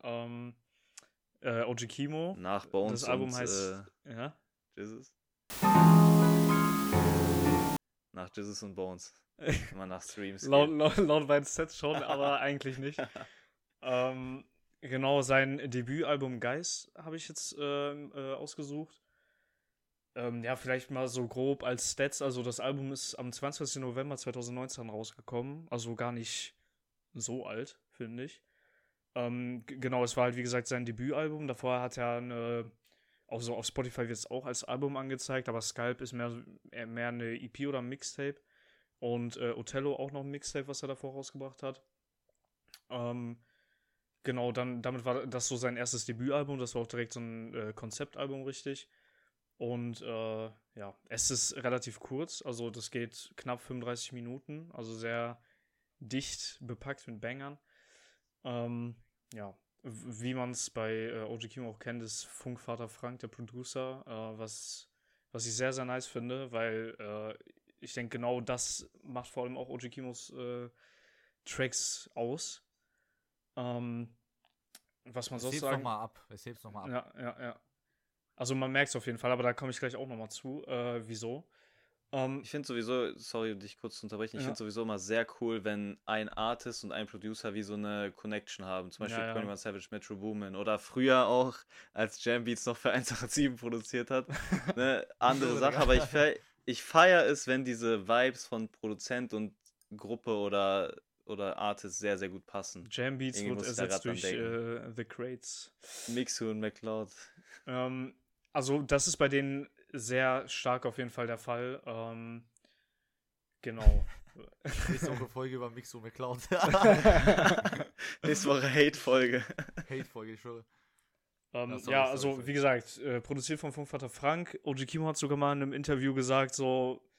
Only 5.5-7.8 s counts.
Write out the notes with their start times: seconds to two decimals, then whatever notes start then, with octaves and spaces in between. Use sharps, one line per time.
5.62 G3 A#3 C4 A5 D#6
5.74 E3 G#3 C#4 F4 F#4
6.19 G#4 B4
6.49 C6 D#6 F6 G#6 C#7
6.92 D#1 F2 C#4 F#4 F#5
7.45 F#3 A#3 D4